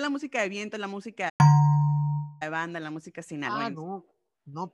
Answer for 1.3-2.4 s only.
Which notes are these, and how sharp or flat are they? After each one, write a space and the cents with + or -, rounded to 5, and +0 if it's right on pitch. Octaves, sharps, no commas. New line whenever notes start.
D3 +0 A#5 +0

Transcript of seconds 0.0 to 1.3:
la música de viento, la música